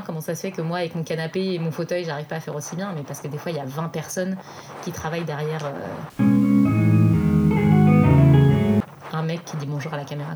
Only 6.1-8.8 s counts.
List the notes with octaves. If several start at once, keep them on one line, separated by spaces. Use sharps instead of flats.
B2 G#3 C#4
C#4
A2 E3 G#3 D#4
E2 D#3 G#3
A4
G#2 D#3 G#3 G#4
F#4
B3
E2 C#3 F#3 A3 D#4
E4
G#4
G#2 F#3 A3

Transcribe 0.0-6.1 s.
Comment ça se fait que moi, avec mon canapé et mon fauteuil, j'arrive pas à faire aussi bien? Mais parce que des fois, il y a 20 personnes qui travaillent derrière euh,